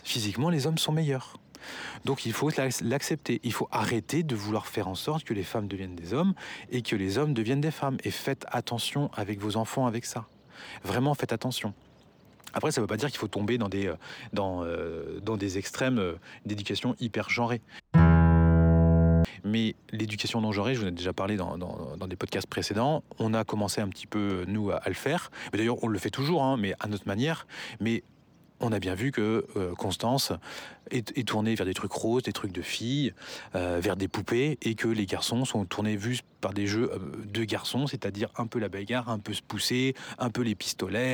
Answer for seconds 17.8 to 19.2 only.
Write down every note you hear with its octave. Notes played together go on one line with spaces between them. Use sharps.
E2 E3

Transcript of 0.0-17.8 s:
Physiquement, les hommes sont meilleurs. Donc il faut l'accepter. Il faut arrêter de vouloir faire en sorte que les femmes deviennent des hommes et que les hommes deviennent des femmes. Et faites attention avec vos enfants avec ça. Vraiment faites attention. Après, ça ne veut pas dire qu'il faut tomber dans des, euh, dans, euh, dans des extrêmes euh, d'éducation hyper genrée.